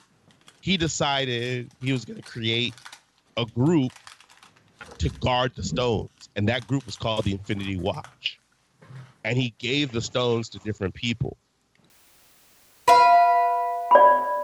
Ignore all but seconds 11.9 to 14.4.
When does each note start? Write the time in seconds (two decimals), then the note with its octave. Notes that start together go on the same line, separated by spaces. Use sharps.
12.88 B4 F5
13.91 D5 B5